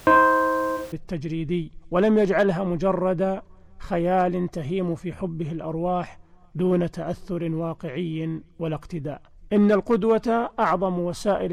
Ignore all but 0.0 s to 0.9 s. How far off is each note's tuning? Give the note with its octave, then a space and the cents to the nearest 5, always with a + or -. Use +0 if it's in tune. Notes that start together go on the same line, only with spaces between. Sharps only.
D#4 +45 C5 +0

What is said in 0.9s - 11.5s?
التجريدي ولم يجعلها مجرد خيال تهيم في حبه الأرواح دون تأثر واقعي ولا اقتداء. إن القدوة أعظم وسائل